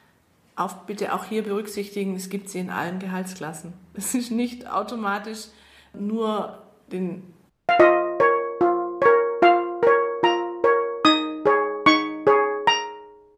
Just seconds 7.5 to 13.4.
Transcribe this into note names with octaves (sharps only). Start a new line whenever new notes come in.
F5
F4 D#5
A#4 C#5
F4
A#4 C#5
F4 F5
A#4 C#5
F4 A#5
A#4 C#5
D#4 D#6
G#4 C#5
D#4 C#6
G#4 C#5
A#5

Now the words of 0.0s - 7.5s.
Auf, bitte auch hier berücksichtigen, es gibt sie in allen Gehaltsklassen. Es ist nicht automatisch nur den